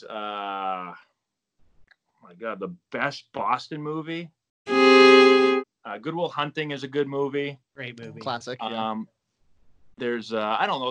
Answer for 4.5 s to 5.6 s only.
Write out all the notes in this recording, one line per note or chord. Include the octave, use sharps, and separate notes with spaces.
C4 G4 G#4